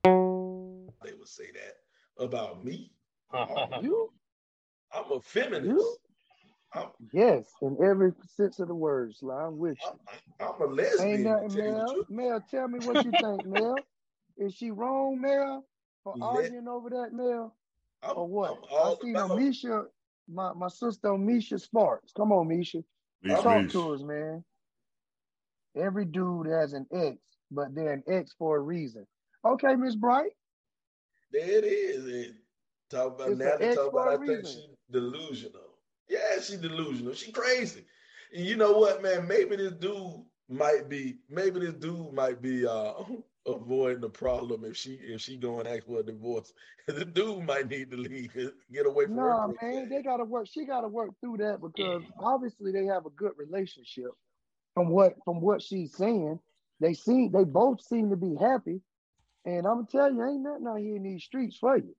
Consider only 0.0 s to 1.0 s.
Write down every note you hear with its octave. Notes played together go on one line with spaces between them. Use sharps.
F#3